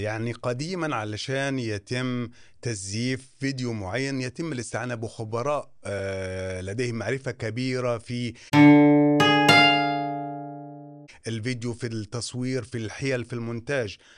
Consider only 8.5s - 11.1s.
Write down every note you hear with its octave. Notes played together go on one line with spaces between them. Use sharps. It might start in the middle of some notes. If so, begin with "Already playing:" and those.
D3
G#4
F5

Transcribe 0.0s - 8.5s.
يعني قديما علشان يتم تزييف فيديو معين يتم الاستعانة بخبراء آه، لديهم معرفة كبيرة في